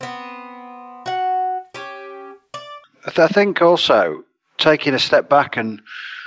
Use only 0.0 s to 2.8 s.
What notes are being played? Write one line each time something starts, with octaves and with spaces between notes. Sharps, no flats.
B3 C4
F#4 F#5
C#4 G4
D5